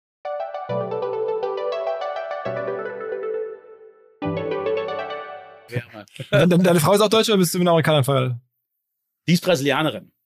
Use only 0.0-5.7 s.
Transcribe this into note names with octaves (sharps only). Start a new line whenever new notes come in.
D5 F#5
E5 G5
D5 F#5
B2 F#3 A3 B4 D5
G4
A4
G4 B4
A4
A4
G4 B4
B4 D5
C#5 E5
E5 G5
D5 F#5
E5 G5
D5 F#5
B2 G3 C#4 C#5 E5
B4 D5
G4 B4
A4
B4
A4
A4
G4 B4
A4
A4
G2 E3 G3 D4 G4 B4
A4 C#5
G4 B4
A4 C#5
A4 C#5
D5 F#5
E5 G5
D5 F#5